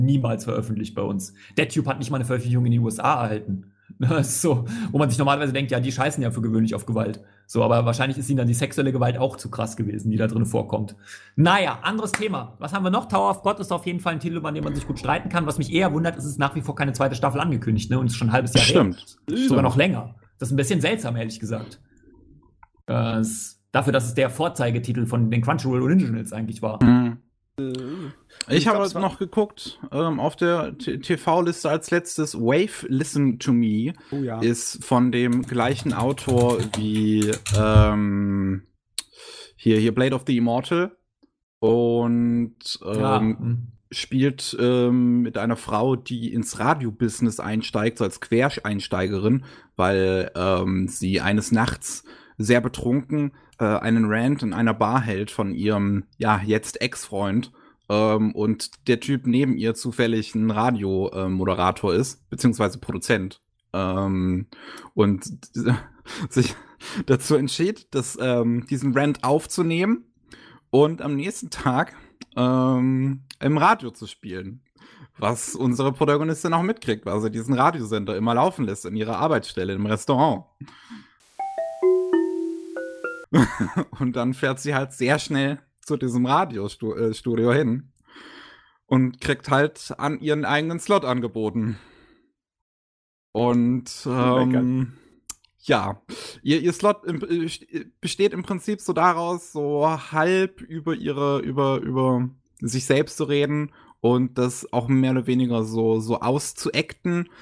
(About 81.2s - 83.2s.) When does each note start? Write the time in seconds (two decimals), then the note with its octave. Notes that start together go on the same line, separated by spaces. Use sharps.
81.39 G5
81.58 E5
81.83 F#4
82.13 E4
82.77 C5
83.04 B4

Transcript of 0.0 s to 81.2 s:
niemals veröffentlicht bei uns. Dead Tube hat nicht mal eine Veröffentlichung in den USA erhalten. Das ist so, wo man sich normalerweise denkt, ja, die scheißen ja für gewöhnlich auf Gewalt. So, aber wahrscheinlich ist ihnen dann die sexuelle Gewalt auch zu krass gewesen, die da drin vorkommt. Naja, anderes Thema. Was haben wir noch? Tower of God ist auf jeden Fall ein Titel, über den man sich gut streiten kann. Was mich eher wundert, ist es ist nach wie vor keine zweite Staffel angekündigt, ne? Und es ist schon ein halbes Jahr Stimmt. her. Sogar noch länger. Das ist ein bisschen seltsam, ehrlich gesagt. Das, dafür, dass es der Vorzeigetitel von den Crunchyroll Originals eigentlich war. Hm. Ich, glaub, habe es war- noch geguckt, ähm, auf der TV-Liste als letztes Wave Listen to Me Oh ja. ist von dem gleichen Autor wie ähm, hier, hier Blade of the Immortal und ähm, Ja, hm. spielt ähm, mit einer Frau, die ins Radio-Business einsteigt, so als Quereinsteigerin, weil ähm, sie eines Nachts sehr betrunken äh, einen Rant in einer Bar hält von ihrem, ja, jetzt Ex-Freund. Ähm, und der Typ neben ihr zufällig ein Radiomoderator ist, beziehungsweise Produzent. Ähm, und sich dazu entschied, das, ähm, diesen Rant aufzunehmen und am nächsten Tag ähm, im Radio zu spielen. Was unsere Protagonistin auch mitkriegt, weil sie diesen Radiosender immer laufen lässt in ihrer Arbeitsstelle im Restaurant.